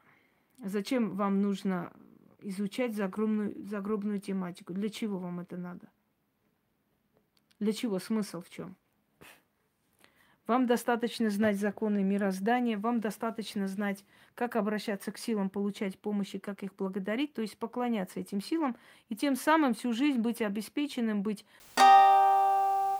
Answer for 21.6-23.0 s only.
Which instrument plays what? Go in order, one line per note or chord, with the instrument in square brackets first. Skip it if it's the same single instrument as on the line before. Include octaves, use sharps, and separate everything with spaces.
[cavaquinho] G4 D#5 A#5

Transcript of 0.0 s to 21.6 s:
зачем вам нужно изучать загробную, загробную тематику, для чего вам это надо. Для чего? Смысл в чем? Вам достаточно знать законы мироздания, вам достаточно знать, как обращаться к силам, получать помощь и как их благодарить, то есть поклоняться этим силам, и тем самым всю жизнь быть обеспеченным, быть